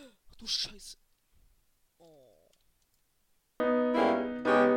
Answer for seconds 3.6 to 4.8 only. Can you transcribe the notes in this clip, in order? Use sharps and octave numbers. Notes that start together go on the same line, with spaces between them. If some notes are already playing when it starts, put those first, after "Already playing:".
Already playing: B3 D#4
G#2 G3 A#3 C#4 E4
C#3 G#3 B3 C#4 D#4 G4